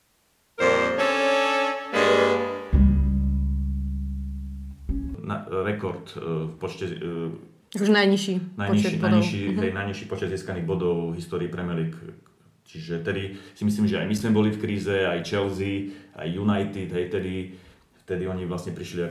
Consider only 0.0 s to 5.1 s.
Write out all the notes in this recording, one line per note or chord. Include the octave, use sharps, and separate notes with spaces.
F2 A#2 G3 A#4 C5
C#4 D4 A4 C#5
G2 G3 G#3 A#3 B4
C#2 G3
C#4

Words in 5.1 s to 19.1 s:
na, rekord uh, v počte... Uh, už najnižší, najnižší počet bodov. Najnižší, uh-huh. hej, najnižší počet získaných bodov v histórii Premier League Čiže tedy si myslím, že aj my sme boli v kríze, aj Chelsea, aj United, hej, tedy, vtedy oni vlastne prišli